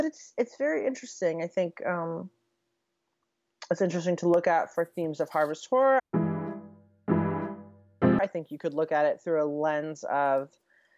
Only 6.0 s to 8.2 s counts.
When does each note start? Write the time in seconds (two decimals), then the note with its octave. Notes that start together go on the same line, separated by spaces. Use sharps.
6.13 G2 E3 G#3
7.08 G2 E3 G#3
8.02 C3 F3 G#3 C4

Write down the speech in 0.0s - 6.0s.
it's it's very interesting. I think um, it's interesting to look at for themes of harvest horror.